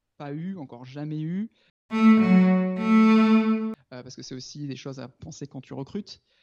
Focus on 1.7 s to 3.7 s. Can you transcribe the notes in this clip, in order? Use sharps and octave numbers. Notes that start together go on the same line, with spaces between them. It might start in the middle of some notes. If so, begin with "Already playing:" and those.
A3
F#3
A3